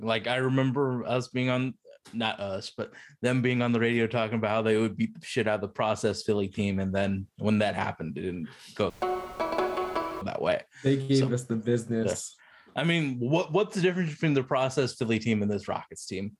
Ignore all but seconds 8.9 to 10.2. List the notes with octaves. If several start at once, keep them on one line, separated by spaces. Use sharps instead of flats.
F#3 F#4
E3 E4
E4
F#3 F#4
F#3 F#4
E3 E4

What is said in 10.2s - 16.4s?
that way. They gave So- us the business. I mean, what what's the difference between the process Philly team and this Rockets team,